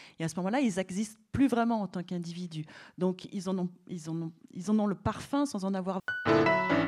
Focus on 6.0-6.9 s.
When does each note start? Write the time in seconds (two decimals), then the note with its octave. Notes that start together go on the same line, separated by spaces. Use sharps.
6.08 F#6
6.25 G1 A#2 D3 E4 A4
6.46 F#3 E5 B5 B6 E7
6.70 G#1 E3 C#4 D4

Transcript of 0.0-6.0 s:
Et à ce moment-là, ils n'existent plus vraiment en tant qu'individus. Donc, ils en, ont, ils, en ont, ils en ont le parfum sans en avoir